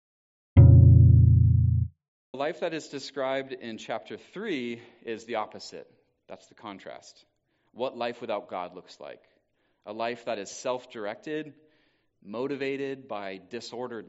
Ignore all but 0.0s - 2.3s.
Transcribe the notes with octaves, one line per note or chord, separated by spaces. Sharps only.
F2 A#2 C#3